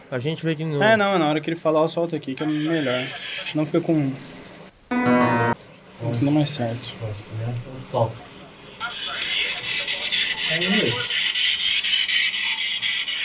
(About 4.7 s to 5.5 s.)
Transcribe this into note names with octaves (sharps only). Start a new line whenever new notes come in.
B3
B2
A#2
A#3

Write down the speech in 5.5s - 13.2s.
Isso não é mais certo. Crianças soltam. É mesmo.